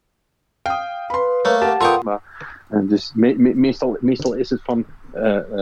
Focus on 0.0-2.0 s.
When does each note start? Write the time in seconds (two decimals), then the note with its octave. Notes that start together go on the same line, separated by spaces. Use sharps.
0.66 F5 G5 D#6
1.10 B4 B5 C6
1.45 A3 A#3 C#5
1.62 G4 A#4 F#5 A5
1.81 A#2 A4 B4 G5 A#5 C6 C#6 D#6